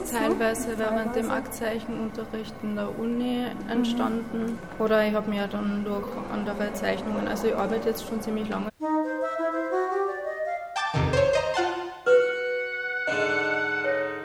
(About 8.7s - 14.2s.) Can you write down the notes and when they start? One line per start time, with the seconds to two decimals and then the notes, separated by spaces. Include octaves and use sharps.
8.80 D#4
9.04 C5
9.21 E5
9.38 E4
9.52 C5
9.71 F#4
9.90 G4
10.07 D5
10.24 D#5
10.45 F5
10.76 G5 A5 D6 G6 A6
10.94 A1 F2 C3 D#3
11.13 C5 C#5
11.33 C5 D#5 A#5
11.54 F4 F#5 A5 C6
12.06 F#4 B4 F#5
13.07 G#2 D3 D4 D#5
13.84 D#4 C#5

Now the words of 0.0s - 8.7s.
teilweise ne? während teilweise. dem Aktzeichenunterricht in der Uni entstanden. Mhm. Oder ich habe mir dann durch andere Zeichnungen, also ich arbeite jetzt schon ziemlich lange